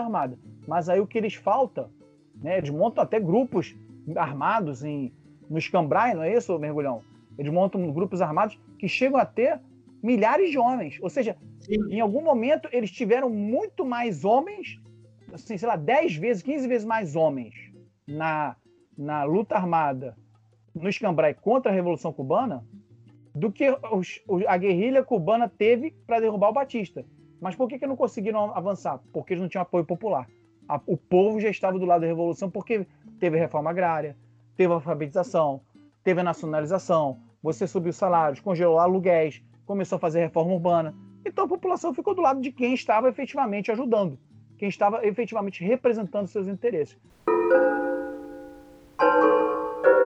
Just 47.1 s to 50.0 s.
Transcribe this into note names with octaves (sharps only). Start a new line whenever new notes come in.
E4 F4 A4
D4 C5
D#4 B4 C#5 G#5 A5 C6
D#4 A4 C6 C#6
E4 G4 B4 C5 D5